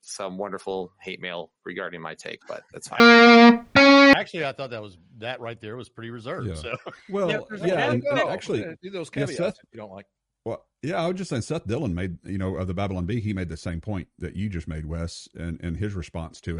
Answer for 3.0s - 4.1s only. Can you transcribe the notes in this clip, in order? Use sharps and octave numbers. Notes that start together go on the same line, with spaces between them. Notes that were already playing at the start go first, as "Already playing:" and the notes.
Already playing: A#3
C#4